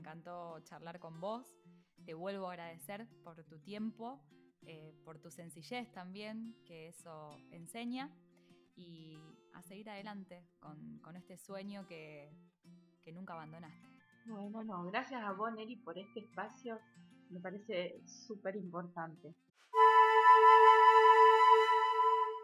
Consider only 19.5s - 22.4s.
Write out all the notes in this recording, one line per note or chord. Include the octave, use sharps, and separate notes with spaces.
A4 B5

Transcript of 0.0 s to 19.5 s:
encantó charlar con vos. Te vuelvo a agradecer por tu tiempo, eh, por tu sencillez también, que eso enseña, y a seguir adelante con, este sueño que, nunca abandonaste. Bueno, no, gracias a vos, Neri, por este espacio. Me parece súper importante